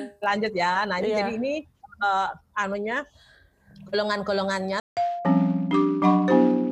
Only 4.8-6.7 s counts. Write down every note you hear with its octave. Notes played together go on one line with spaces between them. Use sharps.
F5
F3 G3 C4 C#4
D4 G4 D6
F#3 D4 D#5 F#5 B5 C#6
B3 D4 E4 G4 C5